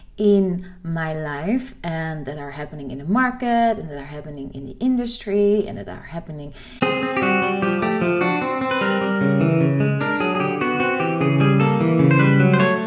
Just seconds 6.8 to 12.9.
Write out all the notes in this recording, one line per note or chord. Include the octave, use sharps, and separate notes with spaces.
C4 G#4
C4
G4
G3 F#4
G3
F3 G4
A3 G4
F3
D4 F#4
C4
C4
B4
G3 A#4
G3
C#3
E3
C#3
G#3
D4 A#4
F#3 G#4
G#4
D3 G4
B3 F#4
C4 F#4
E3 G4
C#3 G#4
G3 G#4
A#3 A4
E3
C#3
C5
G3 B4
F#3
C5
A3 C#5